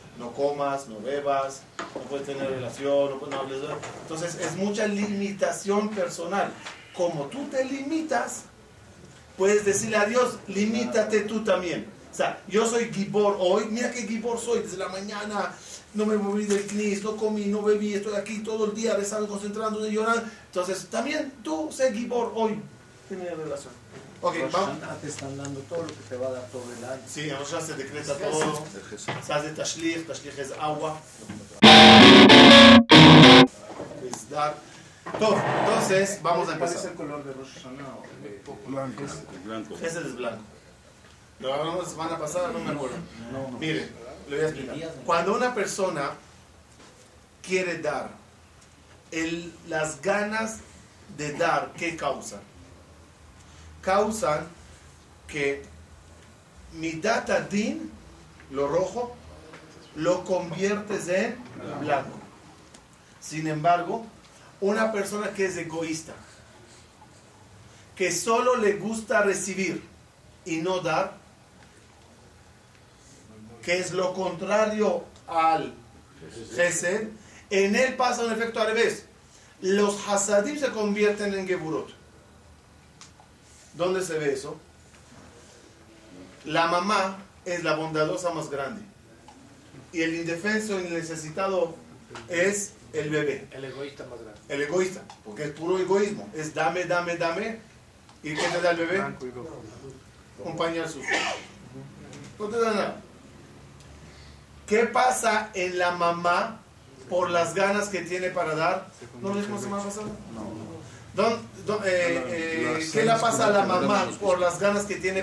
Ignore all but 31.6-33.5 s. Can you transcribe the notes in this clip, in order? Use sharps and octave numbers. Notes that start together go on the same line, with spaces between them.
A3 F4 A#4 D#5 F#5 G5
G#3 B3 C#4 F#4 G4
B3 C#4 F4 A4
A#3 C4 C#5
D#3 E3 B3 C#4 D#4 A#4
C4 F#4 B4 G5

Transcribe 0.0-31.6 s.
No comas, no bebas, no puedes tener relación, no, puedes- no hables. Entonces es mucha limitación personal. Como tú te limitas, puedes decirle a Dios, limítate tú también. O sea, yo soy Gibor hoy, mira qué Gibor soy, desde la mañana no me moví del knis, no comí, no bebí, estoy aquí todo el día rezando, concentrándome, llorando. Entonces, también tú sé Gibor hoy, tiene relación. Ok, vamos. Te están dando todo lo que te va a dar todo el año. Sí, en Rosh Hashanah se decreta todo. Se hace tashlich, tashlich es agua,